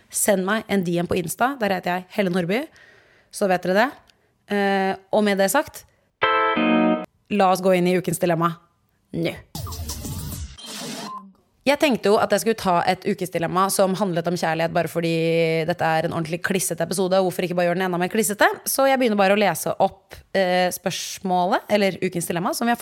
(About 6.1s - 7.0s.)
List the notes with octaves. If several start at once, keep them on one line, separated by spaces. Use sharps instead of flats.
E4 A4 C5 C6 E6
F#3 A#3 D#4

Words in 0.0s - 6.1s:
send meg en DM på Insta. Der heter jeg Helle Nordby. Så vet dere det. Eh, og med det sagt,